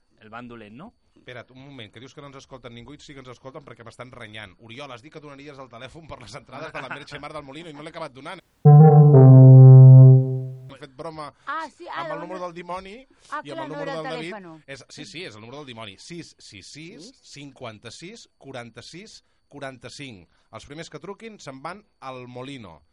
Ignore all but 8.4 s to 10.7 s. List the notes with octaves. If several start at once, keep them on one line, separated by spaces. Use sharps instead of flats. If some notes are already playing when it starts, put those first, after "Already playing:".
D3
D#3
D3
C3